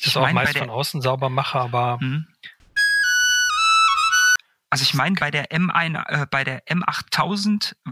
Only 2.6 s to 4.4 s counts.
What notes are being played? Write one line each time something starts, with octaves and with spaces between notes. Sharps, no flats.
G#6
F#6
D#6
E6
C#6
D#6
E6
F#6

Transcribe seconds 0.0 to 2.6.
das ich auch meist von außen sauber mache, aber hm.